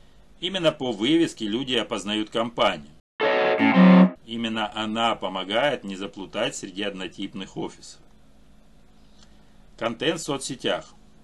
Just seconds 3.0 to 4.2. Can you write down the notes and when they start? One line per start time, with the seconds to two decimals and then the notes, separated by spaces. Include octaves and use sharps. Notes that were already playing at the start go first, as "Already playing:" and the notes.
3.21 A4 C#5 D#5
3.59 A2 C#4
3.74 F#3 C4 E4 D#5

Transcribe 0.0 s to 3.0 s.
Именно по вывеске люди опознают компанию.